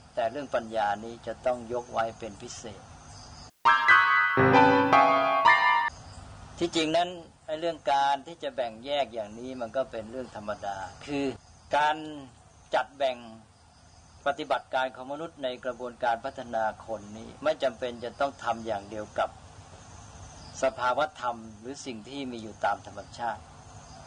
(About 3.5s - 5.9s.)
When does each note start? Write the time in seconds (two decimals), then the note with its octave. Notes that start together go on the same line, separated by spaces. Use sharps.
3.65 A#5 C6 D6 E6 G6 G#6
3.88 C#6 D#6 F#6 G6 B6
4.37 G#1 C3
4.52 C#4 B4 G5 A5 B5
4.93 E5 F5 G5 G#5 C#6 D#6
5.45 A#5 B5 D6 A6 A#6 C7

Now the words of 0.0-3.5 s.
แต่เรื่องปัญญานี้จะต้องยกไว้เป็นพิเศษ